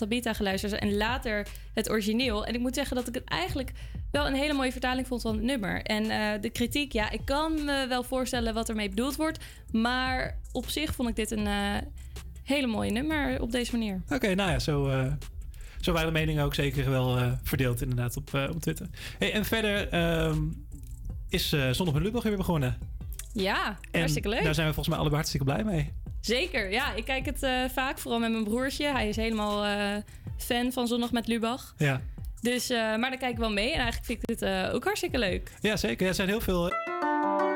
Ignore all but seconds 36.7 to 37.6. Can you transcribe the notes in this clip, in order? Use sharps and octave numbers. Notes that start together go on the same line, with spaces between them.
E5
F4
D4
G3
F#4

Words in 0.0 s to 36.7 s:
Tabita geluisterd en later het origineel. En ik moet zeggen dat ik het eigenlijk wel een hele mooie vertaling vond van het nummer. En de kritiek, ja, ik kan me wel voorstellen wat ermee bedoeld wordt. Maar op zich vond ik dit een hele mooie nummer op deze manier. Oké, nou ja, zo, zo waren de meningen ook zeker wel eh, verdeeld inderdaad op, eh, op Twitter. Hey, en verder ehm, is eh Zondag met Lubach weer begonnen. Ja, En hartstikke leuk. daar zijn we volgens mij allebei hartstikke blij mee. Zeker, ja. Ik kijk het vaak, vooral met mijn broertje. Hij is helemaal fan van Zondag met Lubach. Ja. Dus, eh, maar daar kijk ik wel mee. En eigenlijk vind ik dit eh, ook hartstikke leuk. Ja, zeker. Er zijn heel veel